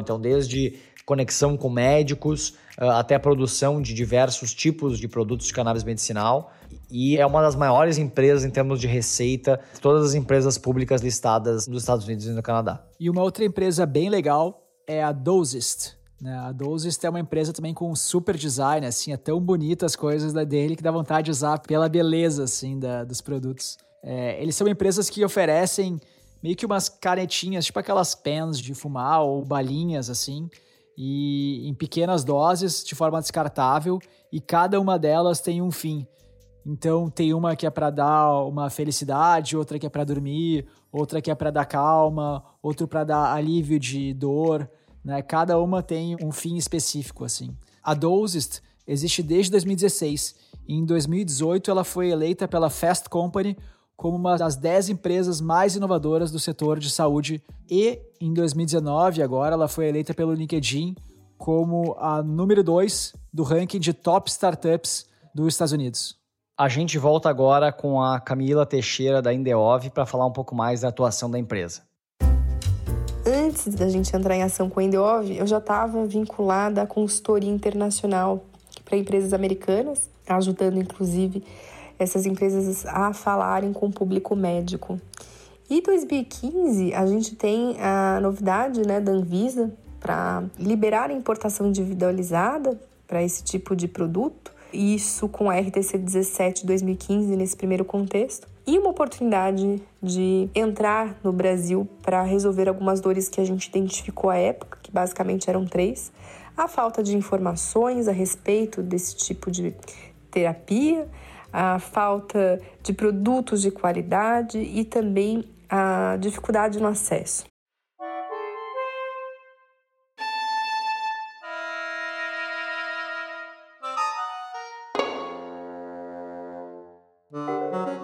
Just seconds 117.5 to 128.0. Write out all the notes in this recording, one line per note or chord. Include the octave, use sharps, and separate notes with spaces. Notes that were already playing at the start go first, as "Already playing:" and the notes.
E4 D5 F#5 C#6
G#4 A4 G5 C6
C6
C5 C6
A5
E4 D#5 F5
C4 D5 E6
A5 A#5 D#6
F#5
A#4
F2 G#4 C#5
D3
G4 A#4 F#5
C5 D5
F#3
C#4 C6